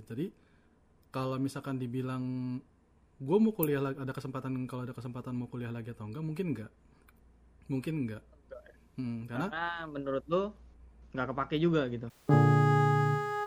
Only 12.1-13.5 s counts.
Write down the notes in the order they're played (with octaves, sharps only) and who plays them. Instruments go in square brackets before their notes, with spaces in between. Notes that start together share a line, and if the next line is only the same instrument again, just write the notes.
[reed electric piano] A#2 D3 [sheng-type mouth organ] G#4